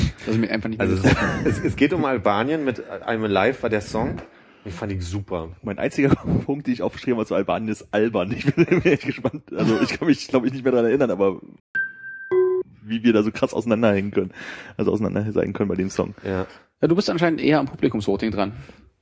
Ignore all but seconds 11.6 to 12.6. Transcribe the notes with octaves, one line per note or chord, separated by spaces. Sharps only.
G6
F#4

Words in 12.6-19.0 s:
wie wir da so krass auseinanderhängen können. Also auseinander sein können bei dem Song. Ja. Ja, du bist anscheinend eher am Publikumsvoting dran.